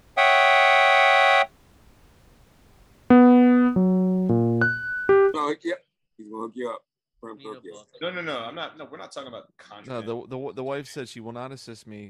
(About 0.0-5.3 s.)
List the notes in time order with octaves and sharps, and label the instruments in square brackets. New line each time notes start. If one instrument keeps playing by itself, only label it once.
[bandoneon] C#5 E5 F#5 G5 D#6
[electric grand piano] B3
F#3
A#2
F#6
G4